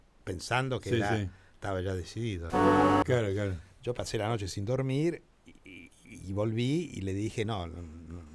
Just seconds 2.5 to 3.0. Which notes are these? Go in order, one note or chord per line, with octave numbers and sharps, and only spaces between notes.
G2 D3 F#3 B3
B3
C#4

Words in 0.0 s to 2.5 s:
Pensando que estaba ya decidido.